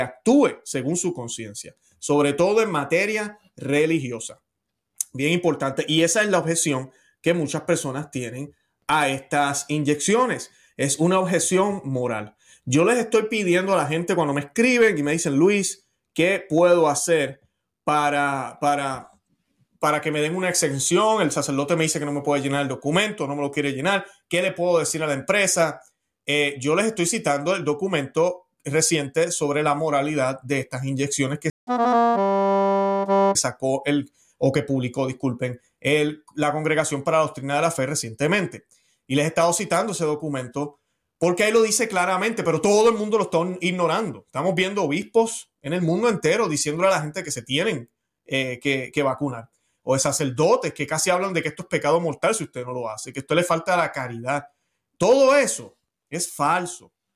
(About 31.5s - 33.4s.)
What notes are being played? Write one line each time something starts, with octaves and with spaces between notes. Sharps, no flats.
B3
A#3
B3
A#3
G3
G3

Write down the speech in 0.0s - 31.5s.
actúe según su conciencia, sobre todo en materia religiosa. Bien importante. Y esa es la objeción que muchas personas tienen a estas inyecciones. Es una objeción moral. Yo les estoy pidiendo a la gente cuando me escriben y me dicen, Luis, ¿qué puedo hacer? para, para, para que me den una exención. El sacerdote me dice que no me puede llenar el documento, no me lo quiere llenar. ¿Qué le puedo decir a la empresa? Eh, yo les estoy citando el documento reciente sobre la moralidad de estas inyecciones que